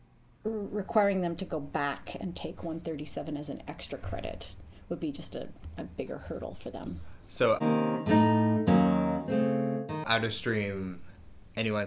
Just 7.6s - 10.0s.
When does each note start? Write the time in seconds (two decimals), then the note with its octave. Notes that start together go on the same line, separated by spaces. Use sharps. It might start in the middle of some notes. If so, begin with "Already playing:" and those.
Already playing: C3 D#3 A#3 C#4
8.06 A2 A3 D#4
8.67 D#2 D#3 F#3 A#3 C#4
9.28 C#3 A3 C4
9.89 D#3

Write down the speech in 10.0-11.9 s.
out of stream, anyone